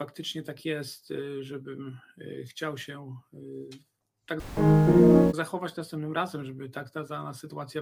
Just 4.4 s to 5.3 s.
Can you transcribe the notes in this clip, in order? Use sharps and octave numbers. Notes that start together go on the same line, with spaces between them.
D#3 G#3
F3 A#3
D#4
C#4